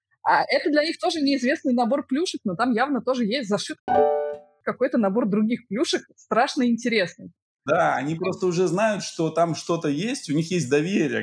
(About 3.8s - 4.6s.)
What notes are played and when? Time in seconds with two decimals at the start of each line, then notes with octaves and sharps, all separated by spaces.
3.88 F#5
3.91 G5
3.94 D5
3.98 A4